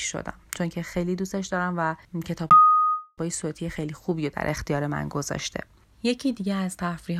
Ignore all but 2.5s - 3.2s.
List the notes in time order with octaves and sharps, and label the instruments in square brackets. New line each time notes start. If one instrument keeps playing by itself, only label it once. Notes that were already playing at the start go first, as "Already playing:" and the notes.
[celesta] D#6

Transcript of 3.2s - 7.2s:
های صوتی خیلی خوبی در اختیار من گذاشته. یکی دیگه از تفریح